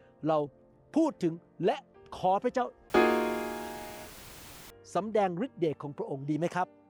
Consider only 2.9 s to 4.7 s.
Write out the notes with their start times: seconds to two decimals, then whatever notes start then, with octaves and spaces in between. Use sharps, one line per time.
2.94 A#3 D#4 F4 F#4 G#4 G#5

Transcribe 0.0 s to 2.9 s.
เราพูดถึงและขอพระเจ้า